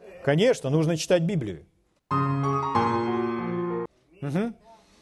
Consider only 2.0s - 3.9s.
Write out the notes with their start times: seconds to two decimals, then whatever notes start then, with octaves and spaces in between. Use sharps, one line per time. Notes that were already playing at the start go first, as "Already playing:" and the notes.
2.11 C#3 C6 D#6
2.43 G#4 C#6
2.53 D#6
2.62 A#5 C#6
2.75 A#2 G#5 C6
3.07 F#4
3.39 F3
3.70 A#4